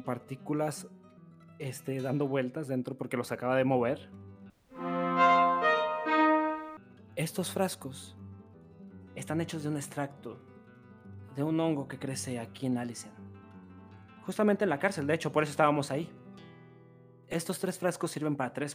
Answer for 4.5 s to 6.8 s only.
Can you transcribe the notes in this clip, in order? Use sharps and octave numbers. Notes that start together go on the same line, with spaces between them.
F3 C4
C5 F5
A#4 D#5
D#4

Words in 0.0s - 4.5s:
partículas este, dando vueltas dentro porque los acaba de mover?